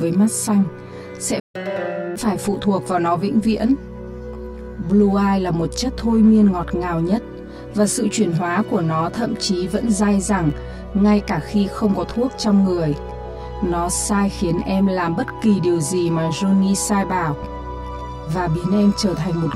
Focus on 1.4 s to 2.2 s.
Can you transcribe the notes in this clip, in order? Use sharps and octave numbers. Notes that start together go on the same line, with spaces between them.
F#3
G3
F3